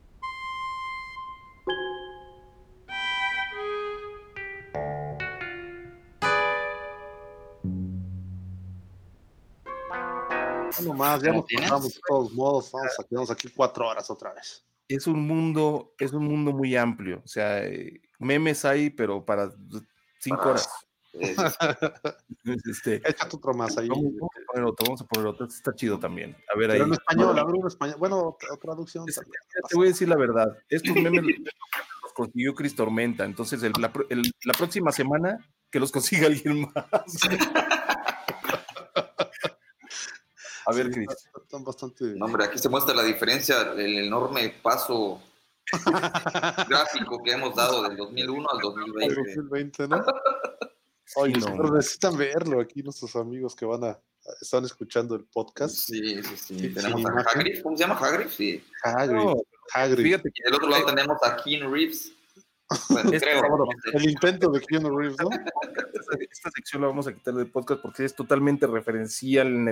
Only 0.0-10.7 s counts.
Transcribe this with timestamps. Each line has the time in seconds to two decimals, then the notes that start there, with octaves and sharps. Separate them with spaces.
0.23 C6
1.67 F#4 C5 G#5 G#6 G7
2.91 G5 B5
3.53 G#4
4.36 G4
4.75 D2
5.20 F#4
5.41 F4
6.22 G#4 B4 D5
7.64 F#2
9.66 C5 C#5
9.90 F3 B3
10.30 C3 F3 B3 D#4 E5 G#5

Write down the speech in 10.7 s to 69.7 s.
Uno más, ya ¿No nos pasamos de todos modos. Vamos a quedarnos aquí cuatro horas otra vez. Es un mundo, es un mundo muy amplio. O sea, eh, memes hay, pero para cinco horas. Este, Échate otro más ahí. vamos, vamos a poner otro, vamos a poner otro. Este Está chido también. A ver ahí. Pero en español, a ver, en español. Bueno, tra- traducción Es-. Te voy a decir la verdad. Estos memes los consiguió Chris Tormenta. Entonces, el- la, pro- el- la próxima semana que los consiga alguien más. A ver, Sí, Chris. Están bastante. no, hombre, aquí se muestra la diferencia, el enorme paso gráfico que hemos dado del 2001 al Al 2020. 2020, ¿no? Ay, Oye, no. pero necesitan verlo aquí nuestros amigos que van a están escuchando el podcast. Sí, sí, sí. Sí, Tenemos sí, a. Hagrid, ¿cómo se llama Hagrid? Sí. Hagrid, No, Hagrid. fíjate Y del otro lado tenemos a Keanu Reeves. Bueno, Este creo. sábado. El intento de Keanu Reeves, ¿no? esta, esta sección la vamos a quitar del podcast porque es totalmente referencial en la